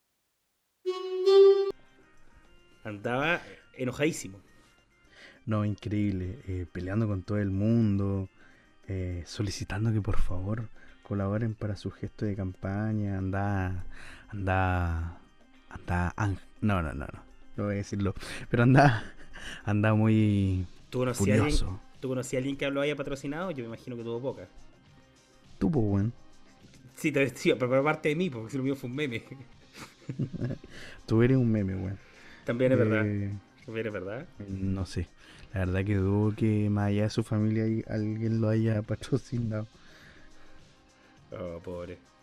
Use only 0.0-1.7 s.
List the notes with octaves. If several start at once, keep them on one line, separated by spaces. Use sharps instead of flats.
F#4
G4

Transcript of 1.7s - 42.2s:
Andaba enojadísimo. No, increíble, eh, peleando con todo el mundo, eh, solicitando que por favor colaboren para su gesto de campaña. Anda, anda, anda, no, no, no, no, no voy a decirlo, pero anda, anda muy ¿Tú a alguien, ¿Tú conocías a alguien que lo haya patrocinado? Yo me imagino que tuvo poca. tú, pues, weón. Sí, te decía, pero aparte de mí, porque si lo mío fue un meme. tú eres un meme, weón. También es verdad. Eh, También es verdad. No sé. La verdad que dudo que más allá de su familia alguien lo haya patrocinado. Oh, pobre.